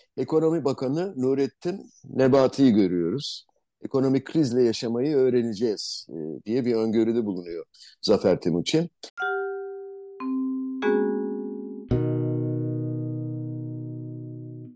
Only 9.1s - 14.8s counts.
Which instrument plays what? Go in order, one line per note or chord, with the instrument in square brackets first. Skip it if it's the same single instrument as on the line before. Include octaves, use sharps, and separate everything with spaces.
[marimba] G4 F#5 F6
C4
G#3 A#3 B3 C#4 F#4 G#4
[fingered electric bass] B2 D#3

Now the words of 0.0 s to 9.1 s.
Ekonomi Bakanı Nurettin Nebati'yi görüyoruz. Ekonomik krizle yaşamayı öğreneceğiz e, diye bir öngörüde bulunuyor Zafer Timuçin.